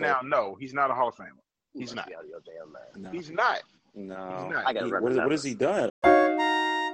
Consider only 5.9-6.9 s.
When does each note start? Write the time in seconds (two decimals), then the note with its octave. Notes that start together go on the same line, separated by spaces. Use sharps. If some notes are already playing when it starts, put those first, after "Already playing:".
6.04 D#4 F#4 C#5 F5
6.39 A#5